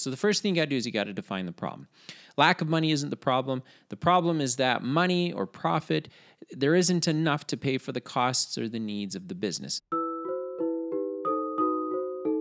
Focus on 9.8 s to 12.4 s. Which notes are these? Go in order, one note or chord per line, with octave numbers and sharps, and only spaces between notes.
E4 B4 E6
F#4 C5
E4 B4
D#4 G4 B4
D#4 A4 C5 D#6
D#4 F#4 B4 D#6
F#4 C5
D#4 A4